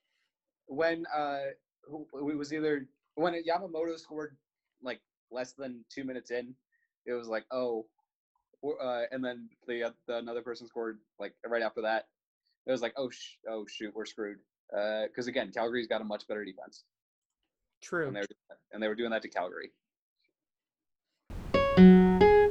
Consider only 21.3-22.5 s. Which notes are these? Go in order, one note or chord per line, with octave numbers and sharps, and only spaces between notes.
C#5
F#3
G#4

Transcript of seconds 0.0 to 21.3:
when uh who- it was either when Yamamoto scored like less than two minutes in, it was like oh, or, uh, and then the, uh, the another person scored like right after that. It was like oh sh- oh shoot we're screwed because again Calgary's got a much better defense True. and they were, and they were doing that to Calgary.